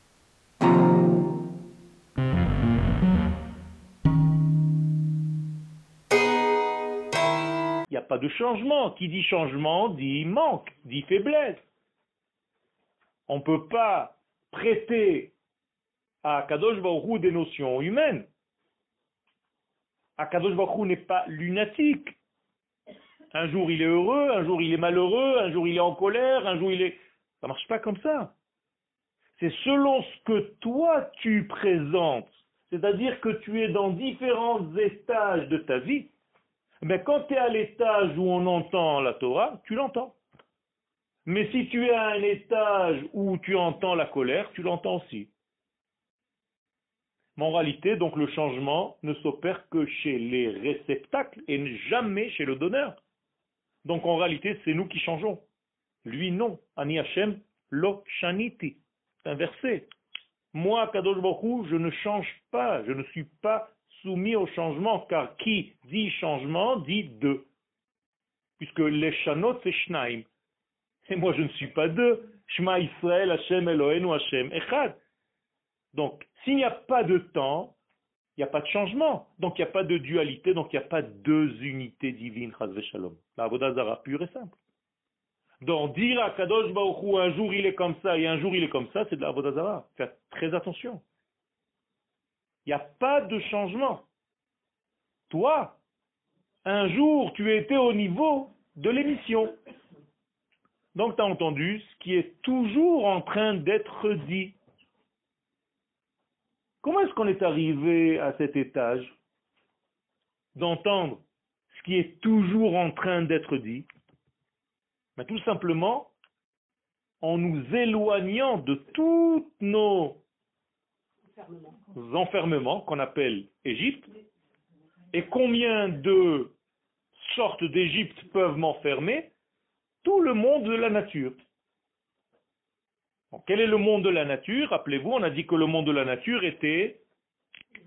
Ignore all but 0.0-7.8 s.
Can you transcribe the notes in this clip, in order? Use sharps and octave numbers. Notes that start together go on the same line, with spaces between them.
D#2 C3 F3 A#5
C3
F2
G1
A#2
F1
A1
F#3
D#2
D#3 C#4
B3 D#4 G#4
D#3 E4